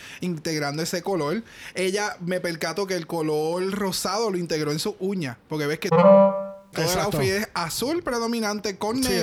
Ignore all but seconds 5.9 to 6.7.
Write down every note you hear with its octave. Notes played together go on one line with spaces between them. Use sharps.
E3
F3
G3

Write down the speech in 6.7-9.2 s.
todo Exacto. el outfit es azul predominante con Sí, negro.